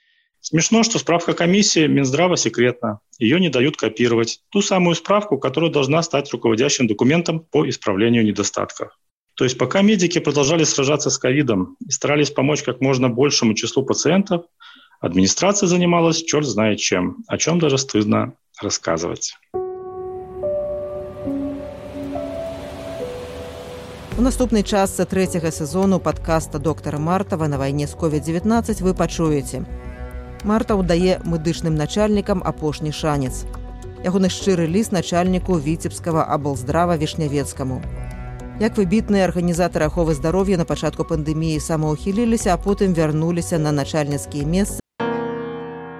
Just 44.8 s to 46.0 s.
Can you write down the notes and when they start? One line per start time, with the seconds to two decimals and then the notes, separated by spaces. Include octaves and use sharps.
45.00 E2 C3 E3 A#3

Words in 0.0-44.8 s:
Смешно, что справка комиссии Минздрава секретна. Ее не дают копировать. Ту самую справку, которая должна стать руководящим документом по исправлению недостатков. То есть пока медики продолжали сражаться с ковидом и старались помочь как можно большему числу пациентов, администрация занималась черт знает чем, о чем даже стыдно рассказывать. У наступнай частцы трэцяга сезону падкаста доктара Мартава на вайне з COVID-19 вы пачуеце. Марта ўдае медычным начальнікам апошні шанец. Ягоны шчыры ліст начальніку віцебскага аблздрава вішнявецкаму. Як выбітныя арганізатары аховы здароўя на пачатку пандэміі самаўхіліліся, а потым вярнуліся на начальніцкія месцы,